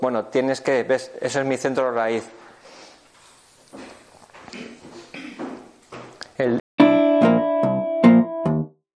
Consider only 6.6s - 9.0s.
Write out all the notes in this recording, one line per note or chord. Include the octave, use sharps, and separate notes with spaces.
C2 D4 E4
A#2 F3 A#3
C2
A#2 F3 A#3
D#2